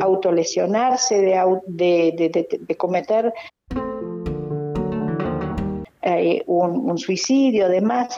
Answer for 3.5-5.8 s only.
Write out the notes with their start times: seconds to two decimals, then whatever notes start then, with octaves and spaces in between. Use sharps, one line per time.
3.71 B3
3.76 A3 C4
4.01 F3
4.26 D3 A#3
4.50 D3
4.75 F#3 A#3
4.92 A3
5.00 D3
5.08 E3
5.19 F#3
5.24 D#2 F3
5.41 F#3
5.50 D#2
5.58 G3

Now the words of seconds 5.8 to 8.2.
eh, un, suicidio, demás.